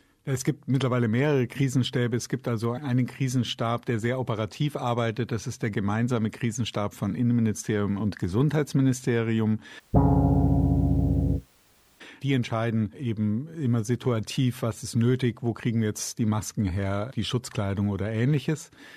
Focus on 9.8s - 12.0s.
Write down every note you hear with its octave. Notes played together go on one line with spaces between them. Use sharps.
B1 F2 C#3